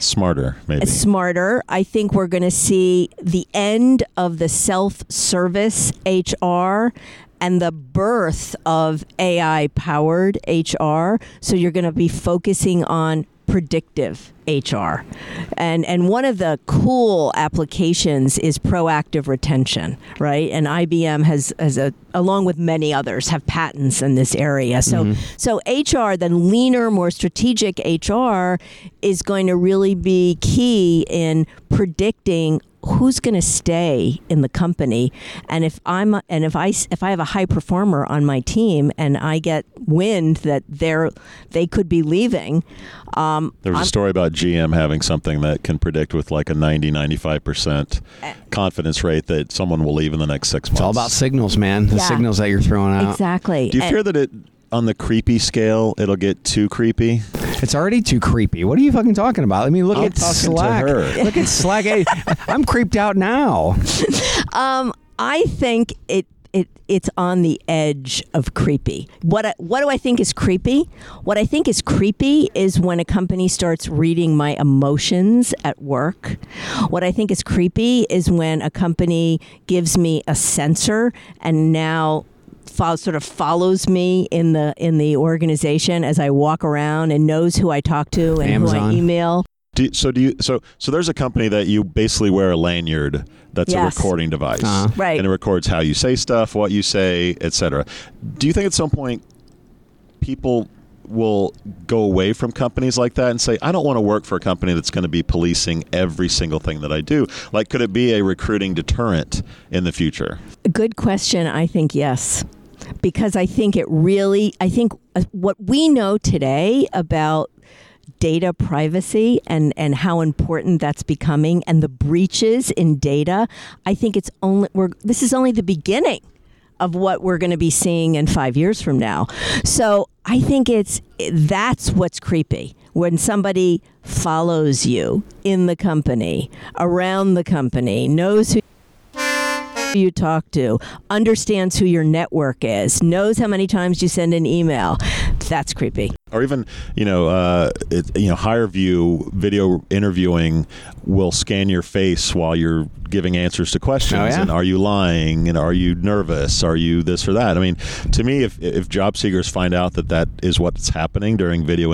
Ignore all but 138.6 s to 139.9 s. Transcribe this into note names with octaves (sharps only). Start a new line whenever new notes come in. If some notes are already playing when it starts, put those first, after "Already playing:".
C4 D4
A#3 C#4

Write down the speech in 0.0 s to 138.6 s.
smarter, maybe. Uh, smarter. I think we're going to see the end of the self service HR and the birth of AI powered HR. So you're going to be focusing on predictive HR. And and one of the cool applications is proactive retention, right? And IBM has has a along with many others have patents in this area. So mm-hmm. so HR then leaner, more strategic HR is going to really be key in predicting who's going to stay in the company and if i'm and if i if i have a high performer on my team and i get wind that they're they could be leaving um, There was I'm- a story about GM having something that can predict with like a 90, 95% Eh. confidence rate that someone will leave in the next six months. It's all about signals, man. The Yeah. signals that you're throwing out. exactly Do you And- fear that it, on the creepy scale, it'll get too creepy? It's already too creepy. What are you fucking talking about? I mean, look I'm at Slack. Look at Slack. Hey, I'm creeped out now. Um, I think it it it's on the edge of creepy. What I, what do I think is creepy? What I think is creepy is when a company starts reading my emotions at work. What I think is creepy is when a company gives me a sensor and now fo- sort of follows me in the in the organization as I walk around and knows who I talk to and who I email. Do you, so do you so so there's a company that you basically wear a lanyard that's Yes. a recording device Uh-huh. Right. and it records how you say stuff what you say etc do you think at some point people will go away from companies like that and say i don't want to work for a company that's going to be policing every single thing that i do like could it be a recruiting deterrent in the future Good question. I think yes. Because I think it really, I think uh, what we know today about data privacy and, and how important that's becoming and the breaches in data, I think it's only, we're, this is only the beginning of what we're going to be seeing in five years from now. So I think it's that's what's creepy when somebody follows you in the company, around the company, knows who